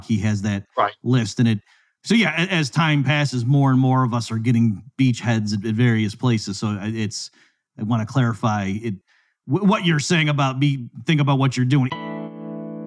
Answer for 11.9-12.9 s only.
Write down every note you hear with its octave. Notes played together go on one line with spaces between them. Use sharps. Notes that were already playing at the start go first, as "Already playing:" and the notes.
E3 A3 D4 B5